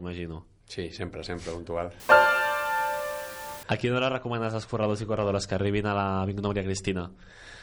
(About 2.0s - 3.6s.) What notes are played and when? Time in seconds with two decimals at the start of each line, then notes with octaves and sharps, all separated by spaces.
2.09 C5 D5 A5 F6